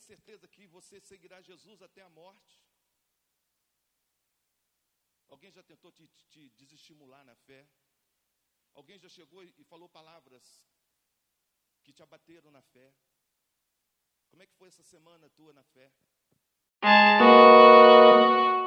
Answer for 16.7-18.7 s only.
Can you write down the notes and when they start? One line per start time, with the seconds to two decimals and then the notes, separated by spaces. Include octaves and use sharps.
16.83 G#3 A5
17.20 A#3 F#4 B4 D#5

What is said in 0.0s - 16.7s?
certeza que você seguirá Jesus até a morte? Alguém já tentou te, te desestimular na fé? Alguém já chegou e falou palavras que te abateram na fé? Como é que foi essa semana tua na fé?